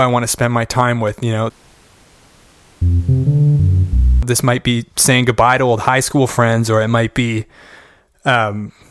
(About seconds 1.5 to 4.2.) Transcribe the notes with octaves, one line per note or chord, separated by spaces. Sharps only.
F2
C3
D3
F#2
B1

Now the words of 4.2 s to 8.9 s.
this might be saying goodbye to old high school friends, or it might be, um,